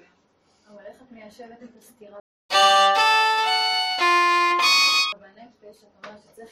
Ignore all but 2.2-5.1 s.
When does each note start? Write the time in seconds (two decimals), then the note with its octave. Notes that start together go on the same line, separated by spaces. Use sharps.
2.51 G4 D5
2.95 A4
3.44 F#5
3.99 F4
4.61 C#6 D#6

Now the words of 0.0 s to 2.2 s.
אבל איך את מיישבת את הסתירה